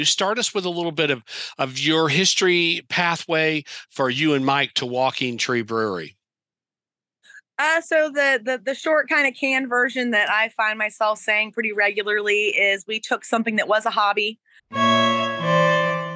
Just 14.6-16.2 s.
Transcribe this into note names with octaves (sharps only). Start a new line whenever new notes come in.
A#2 C#5 E5 G#6
E3 C5 D5